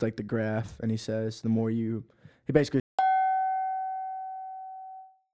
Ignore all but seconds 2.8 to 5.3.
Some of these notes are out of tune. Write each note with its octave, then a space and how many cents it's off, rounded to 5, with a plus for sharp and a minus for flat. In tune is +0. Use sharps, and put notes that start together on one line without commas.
F#5 +45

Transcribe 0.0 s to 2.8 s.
like the graph and he says the more you he basically